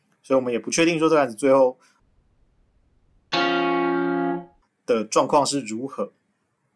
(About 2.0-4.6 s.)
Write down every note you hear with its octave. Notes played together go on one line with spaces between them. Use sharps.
F3 C#4